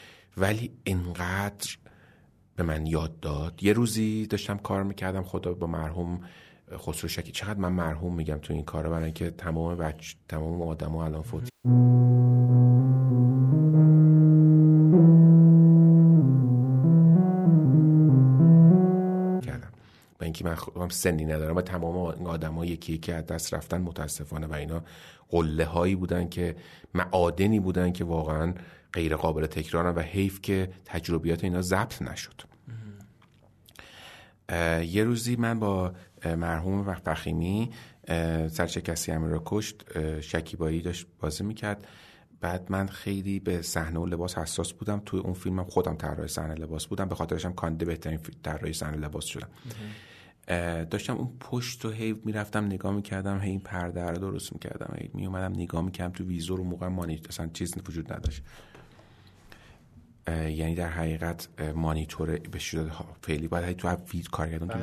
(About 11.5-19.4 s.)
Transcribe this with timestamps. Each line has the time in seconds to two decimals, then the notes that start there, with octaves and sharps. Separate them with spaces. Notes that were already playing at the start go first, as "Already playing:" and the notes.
11.64 B2
12.48 B2
12.79 C3
13.10 B2
13.30 C3
13.52 D#3
13.73 D#3
14.93 F#3
14.97 E3
16.16 D#3
16.22 C3
16.43 B2
16.63 C3
16.84 E3
17.15 F#3
17.46 E3
17.55 D#3
17.65 C3
17.74 D#3
18.09 C3
18.40 E3
18.70 F#3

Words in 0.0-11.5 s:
ولی انقدر به من یاد داد. یه روزی داشتم کار می‌کردم خدا با مرحوم خسرو شکی. چقدر من مرحوم میگم تو این کار برای اینکه تمام بچ تمام آدما الان فوت